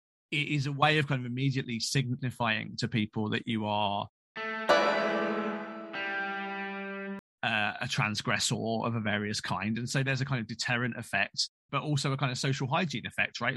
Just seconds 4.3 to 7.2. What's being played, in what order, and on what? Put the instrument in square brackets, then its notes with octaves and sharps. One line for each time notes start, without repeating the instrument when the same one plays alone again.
[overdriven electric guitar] A3
[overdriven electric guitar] G#3 A3 [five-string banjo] E4 B4 D5
[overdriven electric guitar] G3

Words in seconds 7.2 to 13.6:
uh, a transgressor of a various kind. And so there's a kind of deterrent effect but also a kind of social hygiene effect, right?